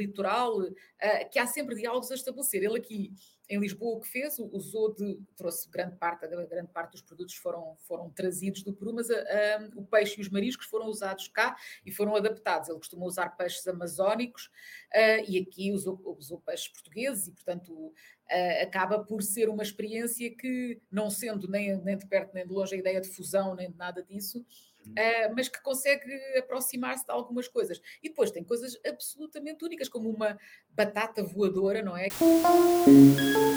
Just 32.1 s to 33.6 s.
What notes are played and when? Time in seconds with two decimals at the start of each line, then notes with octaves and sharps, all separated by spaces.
32.21 E4
32.44 F4
32.87 C#3
33.18 G#6
33.35 A4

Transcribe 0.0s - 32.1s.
litoral, uh, que há sempre diálogos a estabelecer. Ele aqui em Lisboa o que fez, usou de, trouxe grande parte, a grande parte dos produtos foram, foram trazidos do Peru, mas uh, o peixe e os mariscos foram usados cá e foram adaptados. Ele costuma usar peixes amazónicos e aqui usou, usou peixes portugueses e, portanto, acaba por ser uma experiência que, não sendo nem, nem de perto nem de longe a ideia de fusão, nem de nada disso, uh, mas que consegue aproximar-se de algumas coisas. E depois tem coisas absolutamente únicas, como uma batata voadora, não é?